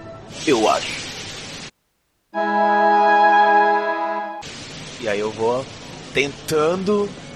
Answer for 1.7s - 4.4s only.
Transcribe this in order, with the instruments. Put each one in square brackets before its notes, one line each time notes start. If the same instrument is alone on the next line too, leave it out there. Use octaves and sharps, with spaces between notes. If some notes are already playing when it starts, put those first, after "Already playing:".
[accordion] G#3 E4 [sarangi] G#5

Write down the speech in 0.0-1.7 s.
Eu acho.